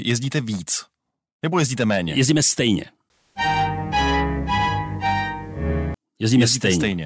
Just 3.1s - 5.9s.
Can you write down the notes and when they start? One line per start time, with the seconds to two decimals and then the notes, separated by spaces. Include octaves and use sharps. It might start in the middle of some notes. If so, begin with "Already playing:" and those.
3.39 G1 G2 D#3 G5 A#5
3.93 C#2 C#3 E3 G#5 B5
4.48 G#1 G2 D#3 G#5 B5
5.02 G1 G2 D#3 G5 A#5
5.56 D#2 C#3 E3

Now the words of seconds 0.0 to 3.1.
Jezdíte víc? Nebo jezdíte méně? Jezdíme stejně.